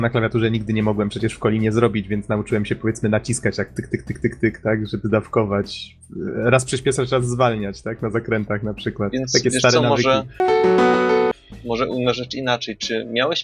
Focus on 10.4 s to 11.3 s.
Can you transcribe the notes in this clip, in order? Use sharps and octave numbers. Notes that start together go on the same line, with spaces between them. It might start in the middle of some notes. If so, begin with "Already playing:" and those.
Already playing: F#4
A4
F#3
B3
F#4
A4